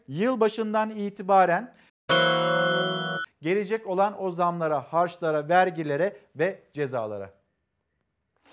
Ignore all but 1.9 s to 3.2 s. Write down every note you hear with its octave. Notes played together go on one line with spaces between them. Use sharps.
E3 F#3 A#3 C5 E6 F#6 G7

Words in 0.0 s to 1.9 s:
yılbaşından itibaren